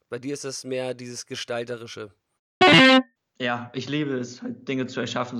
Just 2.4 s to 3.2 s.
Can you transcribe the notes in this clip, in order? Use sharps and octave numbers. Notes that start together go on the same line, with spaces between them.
F#4
D4
E3
C4